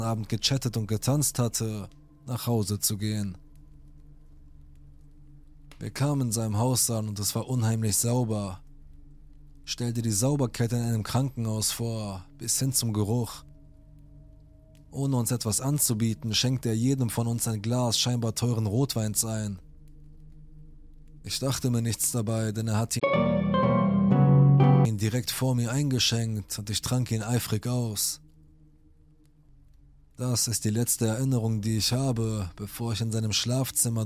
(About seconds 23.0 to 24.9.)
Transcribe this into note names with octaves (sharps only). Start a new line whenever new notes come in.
C#5
E2 B2 G3 A#3 D5
C5
E2 B2 G3 A#3 C#5
C#2 C#3 F#3 B3
C#2 C#3 F#3 B3 G4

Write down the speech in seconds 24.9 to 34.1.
ihn direkt vor mir eingeschenkt und ich trank ihn eifrig aus. Das ist die letzte Erinnerung, die ich habe, bevor ich in seinem Schlafzimmer